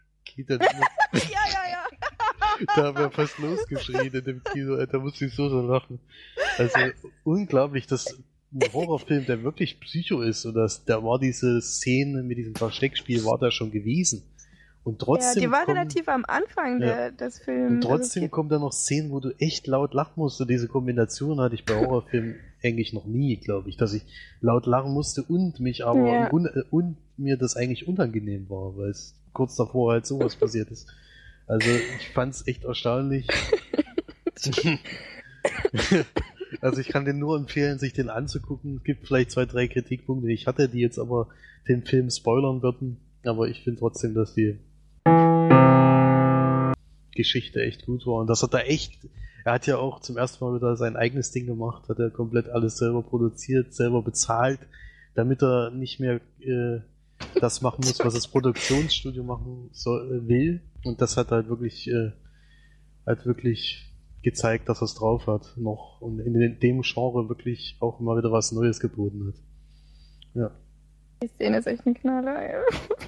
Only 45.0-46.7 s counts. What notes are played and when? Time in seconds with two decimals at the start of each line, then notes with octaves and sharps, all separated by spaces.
45.06 E3
45.50 C3